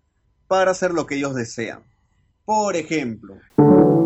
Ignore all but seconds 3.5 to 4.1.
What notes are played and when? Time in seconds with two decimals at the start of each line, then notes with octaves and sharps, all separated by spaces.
3.58 D3
3.70 F#3
3.78 E3